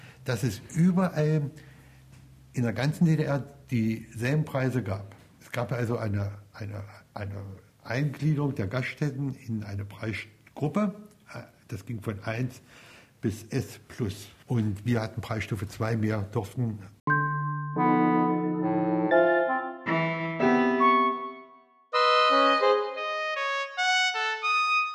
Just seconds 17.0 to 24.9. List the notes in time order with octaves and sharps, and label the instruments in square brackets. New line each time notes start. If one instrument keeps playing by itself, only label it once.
[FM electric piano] D3 [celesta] C6 G6
[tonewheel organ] F3 D#4 A4 [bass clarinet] B3
[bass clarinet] A2
[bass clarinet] F4 [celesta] C5 E5 G#5 [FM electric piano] A6
[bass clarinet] C4
[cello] E3
[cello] B3 [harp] C4 G4 E5
[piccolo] C#6
[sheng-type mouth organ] B4 C6 E6 [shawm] D#5
[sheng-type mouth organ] C#4 B4
G#4 C5
[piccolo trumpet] D#5
C#5
F#5
A4
D#6